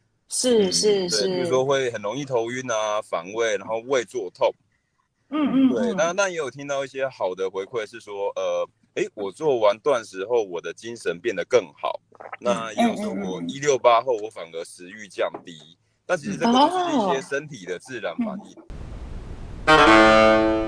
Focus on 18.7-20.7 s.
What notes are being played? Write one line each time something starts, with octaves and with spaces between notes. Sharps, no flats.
D#3
D3
A2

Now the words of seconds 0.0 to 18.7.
是是是，比如说会很容易头晕啊、反胃，然后胃作痛。嗯嗯，对，那那也有听到一些好的回馈，是说，呃，哎，我做完断食后，我的精神变得更好。那也有说我一六八后，我反而食欲降低。那其实这个都是一些身体的自然反应，